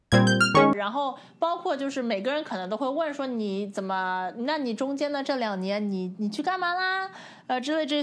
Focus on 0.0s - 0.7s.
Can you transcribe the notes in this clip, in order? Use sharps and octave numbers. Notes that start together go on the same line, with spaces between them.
A#2 G3 C4 G#6
G6
F6
D#3 G#3 C#4 C#6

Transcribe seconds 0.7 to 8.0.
然后包括就是每个人可能都会问说你怎么？那你中间的这两年你你去干嘛啦？呃之类之类。